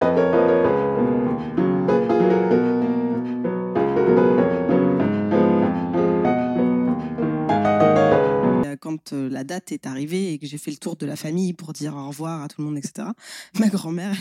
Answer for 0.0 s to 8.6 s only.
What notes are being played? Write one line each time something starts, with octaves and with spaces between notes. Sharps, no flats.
F2 B4 D#5
A#4 C#5
F3 A#3 B4 D#5
A#4 C#5
C#2 G#4 B4
B2 A#3
D#2
C#3 F#3
A#2 G#4 B4
F4 G#4
F#3 A#3
F#4 A#4
B2 F#4 A#4
A#3
B2
F#3 B3
C#2 F4 G#4
F#4 A#4
B2 F#3 A#4
G#4 B4
F2 A#4 C#5
C#3 F#3 B3
G#2
F3 G#3 B3
F2
F3 G#3
B2 D#5 F#5
F#3 B3
D#2
D#3 A#3
G#2 F5 G#5
D#5 F#5
D#3 A#3 D#5 F#5
C#5 F5
C#2 G#4 B4
B2 F#3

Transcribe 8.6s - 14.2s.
euh, quand euh, la date est arrivée et que j'ai fait le tour de la famille pour dire au revoir à tout le monde, etc., ma grand-mère,